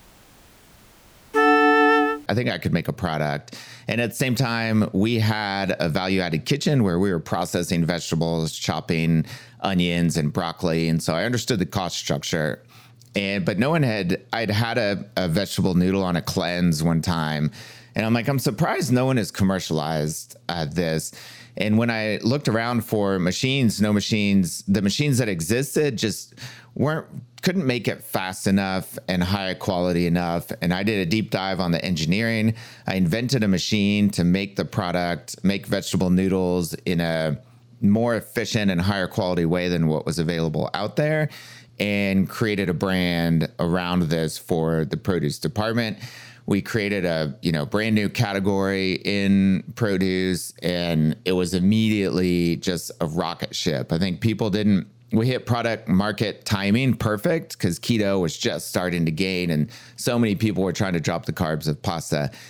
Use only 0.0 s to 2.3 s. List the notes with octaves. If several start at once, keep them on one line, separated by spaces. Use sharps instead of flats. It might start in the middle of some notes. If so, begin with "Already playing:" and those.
D4 A4 F#5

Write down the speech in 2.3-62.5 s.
I think I could make a product. And at the same time, we had a value added kitchen where we were processing vegetables, chopping onions and broccoli. And so I understood the cost structure. And but no one had I'd had a, a vegetable noodle on a cleanse one time. And I'm like, I'm surprised no one has commercialized uh, this. And when I looked around for machines, no machines, the machines that existed just weren't couldn't make it fast enough and high quality enough. And I did a deep dive on the engineering. I invented a machine to make the product, make vegetable noodles in a more efficient and higher quality way than what was available out there and created a brand around this for the produce department we created a you know brand new category in produce and it was immediately just a rocket ship. I think people didn't we hit product market timing perfect because keto was just starting to gain and so many people were trying to drop the carbs of pasta.